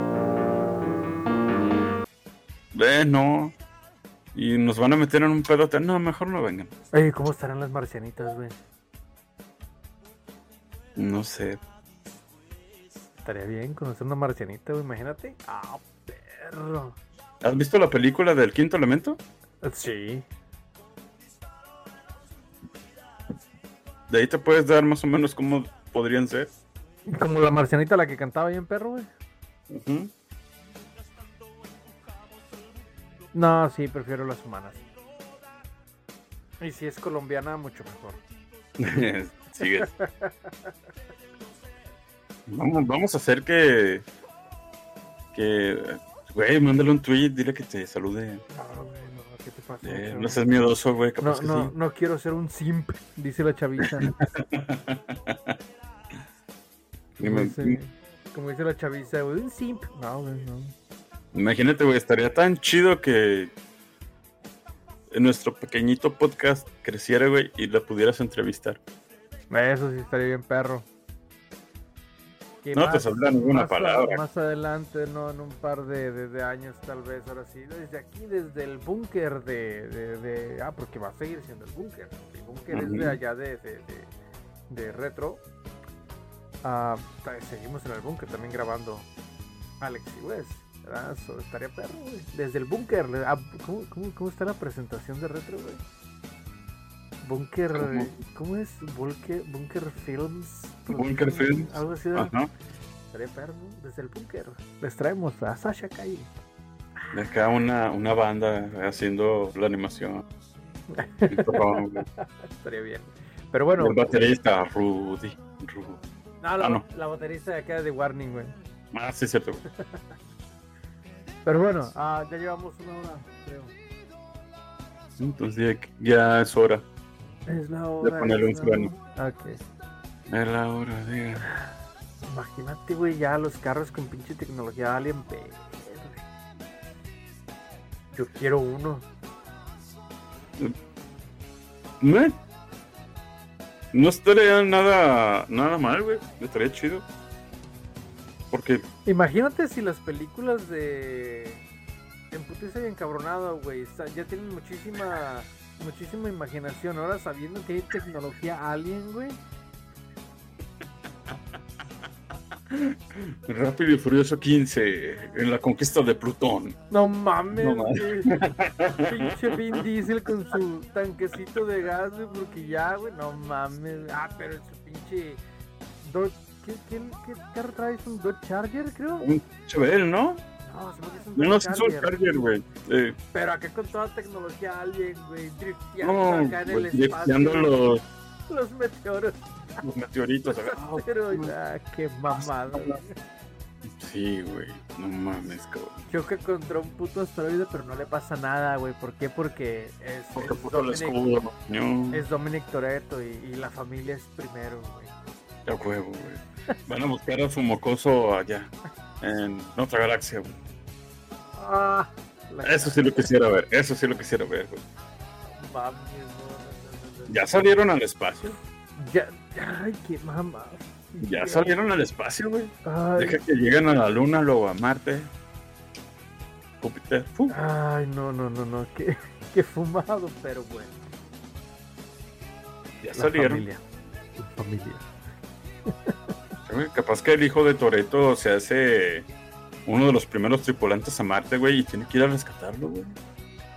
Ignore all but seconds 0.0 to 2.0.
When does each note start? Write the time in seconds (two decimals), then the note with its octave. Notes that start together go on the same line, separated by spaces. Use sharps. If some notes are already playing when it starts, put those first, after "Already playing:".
Already playing: A#1 A#2 A#3
0.14 G2
0.37 G2
0.59 G2
0.82 E3
1.03 E3
1.26 A#1 A#2 A#3
1.48 G2
1.55 G#2
1.71 A#3